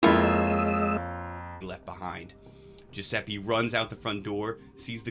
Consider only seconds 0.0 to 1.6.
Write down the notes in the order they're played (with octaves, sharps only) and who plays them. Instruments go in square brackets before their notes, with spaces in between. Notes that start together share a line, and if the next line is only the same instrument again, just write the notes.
[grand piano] F2 A#3 [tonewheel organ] G#3 D#5 E6 [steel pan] E4 [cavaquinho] F4 C#5